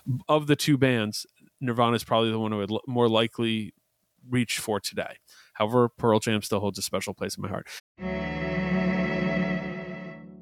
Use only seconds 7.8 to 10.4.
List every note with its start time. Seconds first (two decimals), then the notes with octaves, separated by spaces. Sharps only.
7.99 D2 E3 F#3 E5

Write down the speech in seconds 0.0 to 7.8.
Of the two bands, Nirvana is probably the one who would l- more likely reach for today. However, Pearl Jam still holds a special place in my heart.